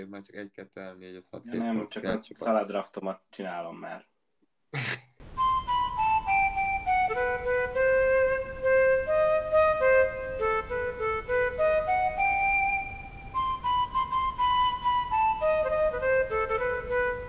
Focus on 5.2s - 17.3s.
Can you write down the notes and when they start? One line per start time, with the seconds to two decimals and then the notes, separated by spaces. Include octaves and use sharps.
5.38 C6
5.67 B5
5.97 A5
6.27 G5
6.56 G5
6.86 F#5
7.09 A4
7.15 B4
7.45 B4
7.75 C5
8.63 C5
9.07 D#5
9.52 D#5
9.80 C5
10.39 A4
10.69 B4
10.99 A4
11.27 B4
11.58 D#5
11.87 F#5
12.17 G5
13.35 C6
13.64 B5
13.94 C6
14.11 C6
14.38 B5
14.82 B5
15.11 A5
15.41 D#5
15.64 C5
15.70 D#5
15.92 B4
16.01 C5
16.30 A4
16.48 A4
16.59 B4
16.89 B4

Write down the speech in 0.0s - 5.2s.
ér, már csak 1, 2, 3, 4, 5, 6, 7, Nem, csak a szaladraftomat csinálom már.